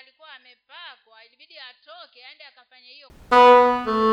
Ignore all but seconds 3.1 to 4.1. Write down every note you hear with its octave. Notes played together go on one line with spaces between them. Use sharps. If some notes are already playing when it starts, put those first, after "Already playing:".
B3
A3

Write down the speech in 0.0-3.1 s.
alikuwa amepakwa ilibidi atoke aende akafanya hiyo